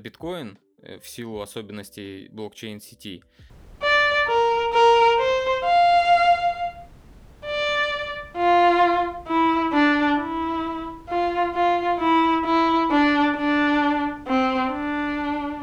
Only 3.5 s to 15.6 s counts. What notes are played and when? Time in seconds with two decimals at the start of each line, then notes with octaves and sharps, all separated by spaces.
3.83 D5
4.28 A#4
4.74 A#4
5.19 C5
5.64 F5
7.46 D5
8.37 F4
9.28 E4
9.74 D4
10.19 E4
11.09 F4
11.55 F4
12.00 E4
12.45 E4
12.91 D4
13.36 D4
14.27 C4
14.72 D4